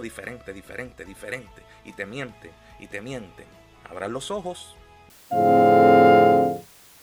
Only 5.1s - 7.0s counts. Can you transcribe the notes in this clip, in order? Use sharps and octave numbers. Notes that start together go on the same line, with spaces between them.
F2 A2 D3 C4 G#4 F5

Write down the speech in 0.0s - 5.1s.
diferente, diferente, diferente. Y te miente, y te mienten. Abran los ojos.